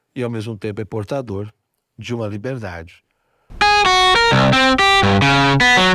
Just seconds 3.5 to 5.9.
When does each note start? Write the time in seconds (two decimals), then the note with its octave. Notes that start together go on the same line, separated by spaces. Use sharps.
3.62 G#4
3.86 F#4
4.16 A#4
4.32 C2
4.53 C4
4.79 G4
5.03 G2
5.22 C#3
5.61 B3
5.77 F#3